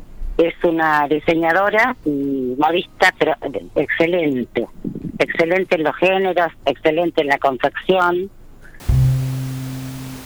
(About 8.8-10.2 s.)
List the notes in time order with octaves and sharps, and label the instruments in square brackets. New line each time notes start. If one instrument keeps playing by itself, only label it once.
[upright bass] C3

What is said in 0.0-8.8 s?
es una diseñadora y modista, pero excelente. Excelente en los géneros, excelente en la confección